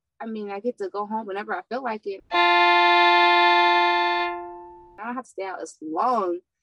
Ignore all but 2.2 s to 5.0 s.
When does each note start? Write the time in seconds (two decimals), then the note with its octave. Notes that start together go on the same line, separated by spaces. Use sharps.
2.33 F4 A5